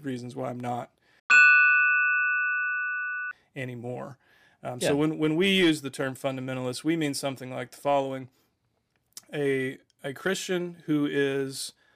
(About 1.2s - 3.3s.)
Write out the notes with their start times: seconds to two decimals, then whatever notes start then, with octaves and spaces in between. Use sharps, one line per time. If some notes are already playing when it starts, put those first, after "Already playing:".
1.30 D6 F#6 D#7 E7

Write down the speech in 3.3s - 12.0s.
anymore. Um, Yeah. So when when we use the term fundamentalist, we mean something like the following: a a Christian who is